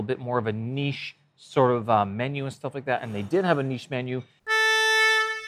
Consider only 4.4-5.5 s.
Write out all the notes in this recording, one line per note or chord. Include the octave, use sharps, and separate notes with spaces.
A4